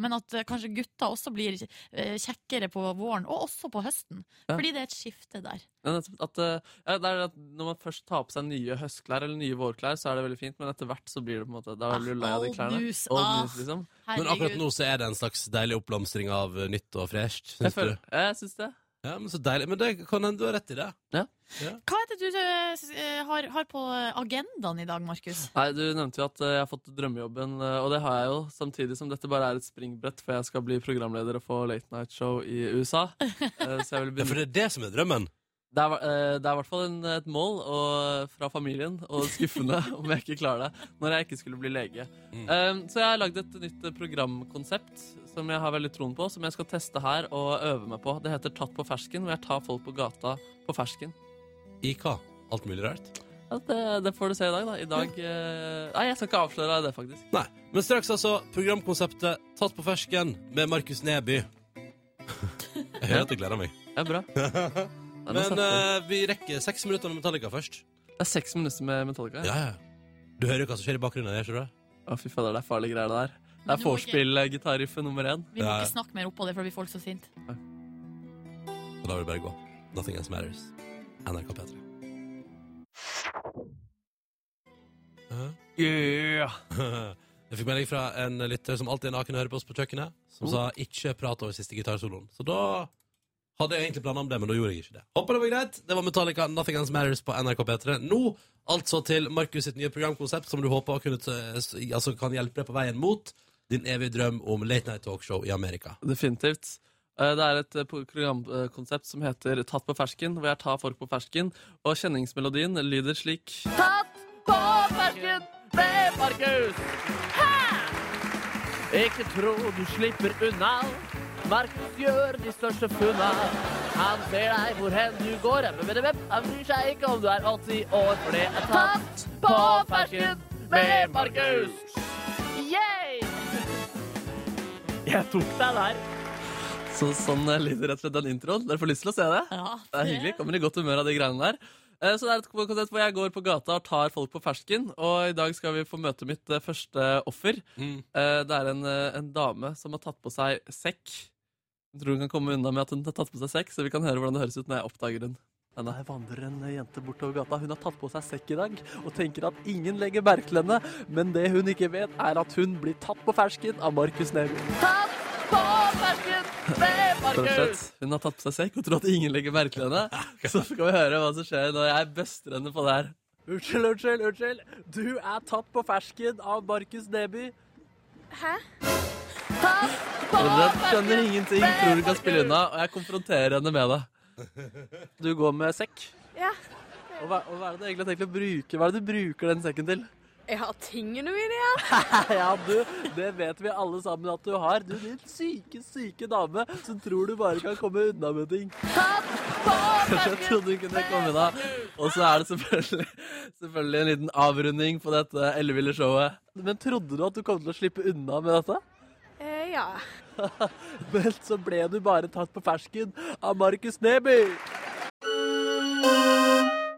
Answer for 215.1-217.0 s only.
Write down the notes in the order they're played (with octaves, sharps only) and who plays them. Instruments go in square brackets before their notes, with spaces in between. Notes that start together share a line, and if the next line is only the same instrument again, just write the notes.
[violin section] C#4 F#6 [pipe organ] A4
[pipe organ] C4 [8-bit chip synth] C5 [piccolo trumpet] D#5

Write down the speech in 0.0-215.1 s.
Men at kanskje gutter også blir kjekkere på våren, og også på høsten. Ja. Fordi det er et skifte der. Men at, eh, ja, det er at Når man først tar på seg nye høstklær eller nye vårklær, så er det veldig fint, men etter hvert så blir det på en måte Da blir du lei av de Old klærne. news, Old ah. news, liksom. Men akkurat nå så er det en slags deilig oppblomstring av nytt og fresht. Syns du? jeg syns det. Ja, men så deilig. Men det kan hende du har rett i det. Ja. Hva er det du eh, har, har på agendaen i dag, Markus? Nei, Du nevnte jo at eh, jeg har fått drømmejobben, eh, og det har jeg jo. Samtidig som dette bare er et springbrett for jeg skal bli programleder og få Late Night Show i USA. Eh, Så jeg vil Ja, for det er det som er drømmen. Det er, eh, det er i hvert fall en, et mål og, fra familien, og skuffende om jeg ikke klarer det når jeg ikke skulle bli lege. Mm. Um, Så jeg har lagd et nytt eh, programkonsept som jeg har veldig troen på, som jeg skal teste her og øve meg på. Det heter Tatt på fersken, hvor jeg tar folk på gata på fersken. I hva? Alt mulig rart? Ja, det, det får du se i dag, da. I dag uh, Nei, jeg skal ikke avsløre det, faktisk. Nei. Men straks altså programkonseptet Tatt på fersken med Markus Neby. Jeg hører at du gleder meg. Ja, bra. Men eh, vi rekker seks minutter med Metallica først. det er seks minutter med Metallica. Ja, ja. Du hører jo hva som skjer i bakgrunnen. her, ser du det? Å, fy fader, det er farlige greier, det der. Det Men er du må ikke- vorspiel-gitarriffet nummer én. Vi må Ja. ikke snakke mer oppå det, for da blir folk så sinte. Da vil det bare gå. Nothing else matters. NRK P3. Hæ? Yeah. Jeg fikk melding fra en lytter som alltid er naken og hører på oss på kjøkkenet, som sa 'ikke prat over siste gitarsoloen'. Så da hadde jeg egentlig planer om det, men da gjorde jeg ikke det. Håper det var greit. Det var Metallica 'Nothing Else Matters' på NRK P3. Nå altså til Markus sitt nye programkonsept, som du håper å kunne ta- altså, kan hjelpe deg på veien mot din evige drøm om late night talkshow i Amerika. Definitivt. Eh, Det er et eh, programkonsept som heter Tatt på fersken, hvor jeg tar folk på fersken. Og kjenningsmelodien lyder slik Tatt på fersken med Markus! Ikke tro du slipper unna. Markus gjør de største funna. Han ser deg hvor hen du går. Han bryr seg ikke om du er 80 år, for det er tatt på fersken med Markus! Yeah! Jeg tok deg der. Så, sånn eh, lyder rett og slett den introen. Dere får lyst til å se det? Ja, Det er hyggelig. Kommer i godt humør av de greiene der. Eh, Så det er et konsept hvor jeg går på gata og tar folk på fersken. Og i dag skal vi få møte mitt eh, første offer. Mm. Eh, Det er en, en dame som har tatt på seg sekk. Jeg tror hun kan komme unna med at hun har tatt på seg sekk, så vi kan høre hvordan det høres ut når jeg oppdager hun. Der vandrer en jente bortover gata. Hun har tatt på seg sekk i dag og tenker at ingen legger merke til henne. Men det hun ikke vet, er at hun blir tatt på fersken av Markus Neby. Tatt på fersken med Markus! Hun har tatt på seg sekk og tror at ingen legger merke til henne. Så skal vi høre hva som skjer når jeg bøster henne på det her. Unnskyld, unnskyld, unnskyld. Du er tatt på fersken av Markus Neby. Den skjønner ingenting, tror du kan spille unna, og jeg konfronterer henne med det. Du går med sekk. Ja. Og hva, og hva er det du egentlig har tenkt å bruke? Hva er det du bruker den sekken til? Jeg har tingene mine igjen. Ja, du, det vet vi alle sammen at du har. Du er din syke, syke dame som tror du bare kan komme unna med ting. Jeg trodde du kunne komme unna Og så er det selvfølgelig, selvfølgelig en liten avrunding på dette elleville showet. Men trodde du at du kom til å slippe unna med dette? Eh, ja. Men så ble du bare tatt på fersken av Markus Neby.